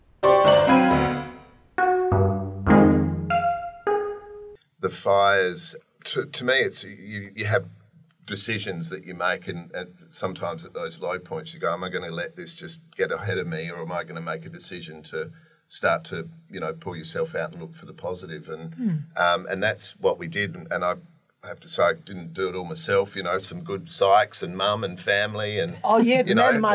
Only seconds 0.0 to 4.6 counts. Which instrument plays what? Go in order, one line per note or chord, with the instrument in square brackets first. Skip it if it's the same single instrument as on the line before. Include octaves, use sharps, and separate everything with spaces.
[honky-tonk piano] G4 C5 D5 C6 C#6
G1 D4 C5 D5 A#5 F#7
F#3 C4 F5 B5 G#6 D#7
D2 B3
[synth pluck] F#4
G2
F2 D#3 G#3
F5
G#4